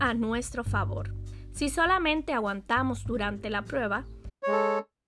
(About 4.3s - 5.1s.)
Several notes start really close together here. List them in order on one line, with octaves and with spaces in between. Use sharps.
C#5 G#3 A4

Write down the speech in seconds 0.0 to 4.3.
a nuestro favor. Si solamente aguantamos durante la prueba,